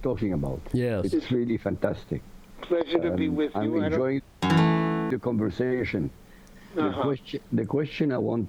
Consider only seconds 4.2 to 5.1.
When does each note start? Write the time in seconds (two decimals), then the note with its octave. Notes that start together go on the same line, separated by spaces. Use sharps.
4.42 F#2
4.50 E3
4.57 A3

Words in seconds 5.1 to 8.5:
the conversation. Uh-huh. question, the question I want